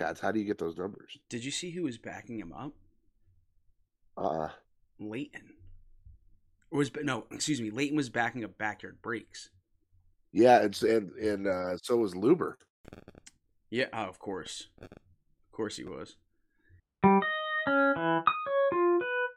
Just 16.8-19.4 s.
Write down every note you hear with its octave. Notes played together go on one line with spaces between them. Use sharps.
G3
D#5
C#4
E3
D#6
C#5
F4
B4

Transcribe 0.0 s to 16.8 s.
odds, how do you get those numbers? did you see who was backing him up? Uh, Leighton. Or was no, excuse me. Leighton was backing up backyard breaks. Yeah, it's and and uh, so was Luber. Yeah, oh, of course, of course he was.